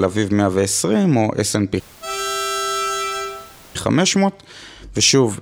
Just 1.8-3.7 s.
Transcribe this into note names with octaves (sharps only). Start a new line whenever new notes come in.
G4 E5